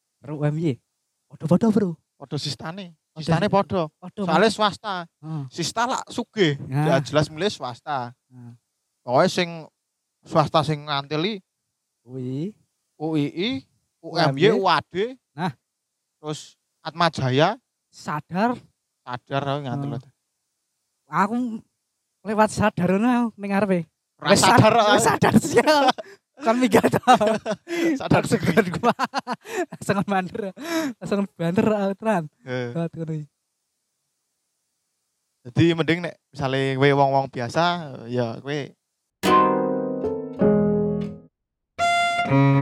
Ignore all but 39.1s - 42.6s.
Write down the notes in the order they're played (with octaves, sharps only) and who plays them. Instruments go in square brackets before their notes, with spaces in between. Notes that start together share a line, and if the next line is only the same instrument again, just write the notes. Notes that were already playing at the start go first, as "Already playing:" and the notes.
[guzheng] D#3 B3 C4 [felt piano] G3 D#4 F#4
[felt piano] A4
E1 G#3 C#5
[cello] F5
C#3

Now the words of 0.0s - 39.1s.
karo UMY. Podo-podo, Bro. Podo sistane. Podo Sistane podo. Podo. Soalnya swasta. Heeh. Sista lah sugih. Ya jelas milih swasta. Nah. Pokoknya sing swasta sing ngantili UII, UII, UMY. UMY, UAD. Nah. Terus Atma Jaya sadar sadar aku ngantil. Hmm. aku lewat sadar ning ngarepe. Ora Wes sad- sadar. sadar sih. Kan migah ta. Sadar segan gua. Langsung banter. Langsung banter aku tenan. Iki. Jadi mending nek misalnya kowe wong-wong biasa ya kowe